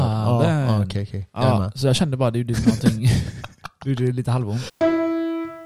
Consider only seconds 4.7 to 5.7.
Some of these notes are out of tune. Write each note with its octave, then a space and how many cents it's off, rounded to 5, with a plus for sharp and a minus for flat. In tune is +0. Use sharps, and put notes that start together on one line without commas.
E4 +0